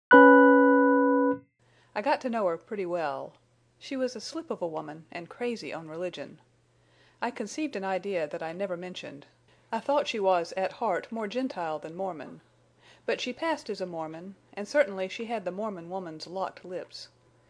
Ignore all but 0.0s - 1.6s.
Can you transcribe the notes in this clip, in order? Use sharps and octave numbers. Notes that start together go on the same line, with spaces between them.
C#4 B4 B5 F#6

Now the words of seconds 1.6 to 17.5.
I got to know her pretty well. She was a slip of a woman and crazy on religion. I conceived an idea that I never mentioned. I thought she was at heart more Gentile than Mormon. But she passed as a Mormon, and certainly she had the Mormon woman's locked lips.